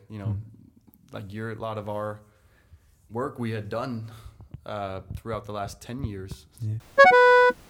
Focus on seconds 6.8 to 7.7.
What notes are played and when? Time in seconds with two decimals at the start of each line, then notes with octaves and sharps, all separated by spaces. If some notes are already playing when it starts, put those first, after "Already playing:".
6.99 C#5
7.05 F#5
7.12 B4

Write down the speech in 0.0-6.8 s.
You know, like your a lot of our work we had done uh, throughout the last ten years Yeah.